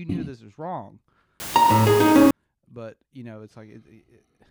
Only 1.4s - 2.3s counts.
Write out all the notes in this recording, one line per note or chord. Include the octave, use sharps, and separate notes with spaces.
A#5
A2
G#4
D#4
C#4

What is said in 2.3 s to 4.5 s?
but you know, it's like it, it, it-